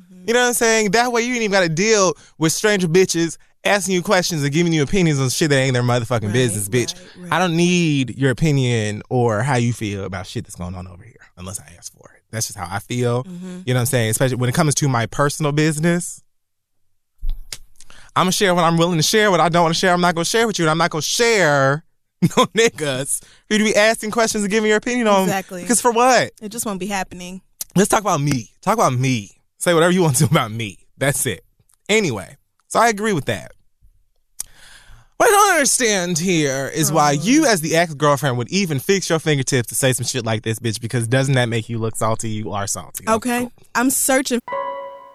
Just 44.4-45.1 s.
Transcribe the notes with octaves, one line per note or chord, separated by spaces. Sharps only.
B5
C#5 C6